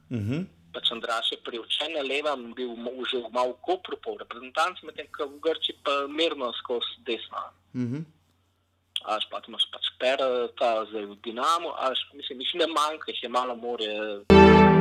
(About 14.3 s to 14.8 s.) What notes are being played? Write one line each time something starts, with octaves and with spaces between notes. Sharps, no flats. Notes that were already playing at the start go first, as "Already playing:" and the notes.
Already playing: E2 E3 G3 A4